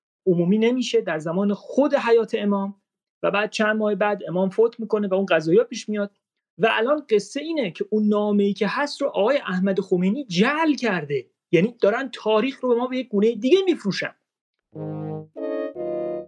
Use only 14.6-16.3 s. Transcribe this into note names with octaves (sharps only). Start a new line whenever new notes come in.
G#2 D#3
C#4 D4 E4 A4 C#5 D#5
D#2 F#3 F4 B4 D#5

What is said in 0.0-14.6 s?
عمومی نمیشه در زمان خود حیات امام. و بعد چند ماه بعد امام فوت می‌کنه و اون قضایا پیش میاد. و الان قصه اینه که اون نامه ای که هست رو آقای احمد خمینی جعل کرده. یعنی دارن تاریخ رو به ما به یک گونه دیگه میفروشن.